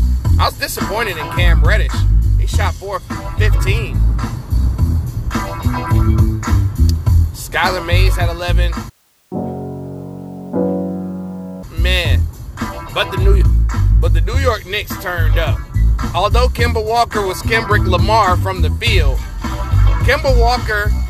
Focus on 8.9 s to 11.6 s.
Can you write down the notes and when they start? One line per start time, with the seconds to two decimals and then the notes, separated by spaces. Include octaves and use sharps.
9.32 F#1 F#2 C#3 F#3
10.53 F#2 E3 C#4 F#4 B4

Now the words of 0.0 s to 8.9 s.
I was disappointed in Cam Reddish. He shot 4 15. Skylar Mays had 11.